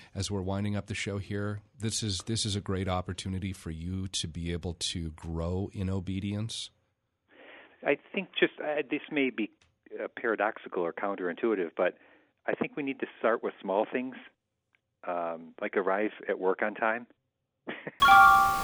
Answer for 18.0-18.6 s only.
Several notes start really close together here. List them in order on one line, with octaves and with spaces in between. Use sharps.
C#6 F6 G5 D6